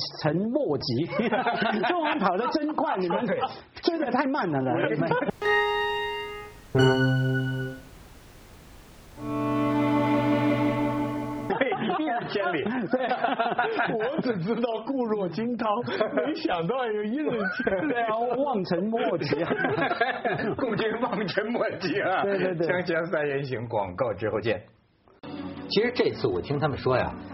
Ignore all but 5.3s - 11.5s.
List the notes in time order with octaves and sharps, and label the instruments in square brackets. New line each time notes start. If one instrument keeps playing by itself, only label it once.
[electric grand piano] G#4 A#6 [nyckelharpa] A#5
[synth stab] C3 F#6
[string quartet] B2 A3 D4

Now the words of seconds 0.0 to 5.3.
尘莫及，就我们跑得真快，你们追的太慢了了，对，